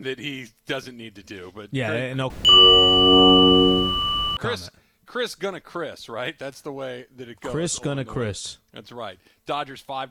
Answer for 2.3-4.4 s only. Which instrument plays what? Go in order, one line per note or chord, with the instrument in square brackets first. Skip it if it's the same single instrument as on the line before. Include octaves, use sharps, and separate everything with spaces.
[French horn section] F#2 [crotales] D6 F#7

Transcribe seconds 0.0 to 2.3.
that he doesn't need to do, but Yeah, Chris, no